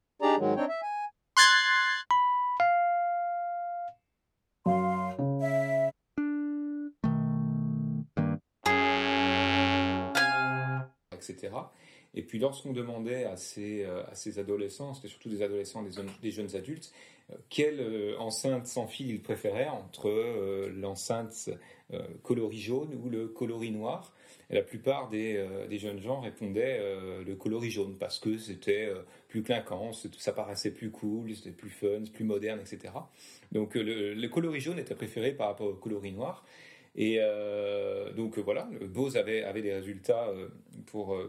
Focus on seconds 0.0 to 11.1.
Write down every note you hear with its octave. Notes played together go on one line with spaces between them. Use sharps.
D4 D#4 G4 G#4 D5 A#5
G#2 D#3 F#3 G#3
C4 D4 D#4 C#5 G5
E5
G#5
C6 F#6 G#6 A6 C7
B5
F5
F#2 F5 C6
C#3
E5
D4
B2 D#3 A3
G2 D#3 A#3
F#2 A2 C#4 G#4
C3 F5 G#5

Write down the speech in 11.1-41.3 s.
etc. Et puis lorsqu'on demandait à ces, à ces adolescents, c'était surtout des adolescents, des, jeunes adultes, quelle euh, enceinte sans fil il préférait entre euh, l'enceinte euh, coloris jaune ou le coloris noir. La plupart des, des jeunes gens répondaient le coloris jaune parce que c'était plus clinquant, ça paraissait plus cool, c'était plus fun, plus moderne, etc. Donc le, le coloris jaune était préféré par rapport au coloris noir. Et euh, donc voilà, Bose avait, avait des résultats pour,